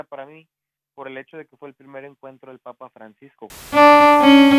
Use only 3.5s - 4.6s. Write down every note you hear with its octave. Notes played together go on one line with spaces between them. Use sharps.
D4
C#4